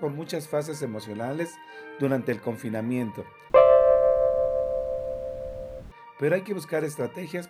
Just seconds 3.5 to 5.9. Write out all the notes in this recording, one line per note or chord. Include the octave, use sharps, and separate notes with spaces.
C5 D5 E5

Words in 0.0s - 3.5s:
por muchas fases emocionales durante el confinamiento,